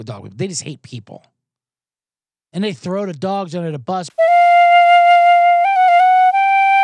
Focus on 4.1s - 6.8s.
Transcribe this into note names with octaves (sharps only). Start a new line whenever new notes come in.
E5
F5
G5
F#5
F5
F#5
G5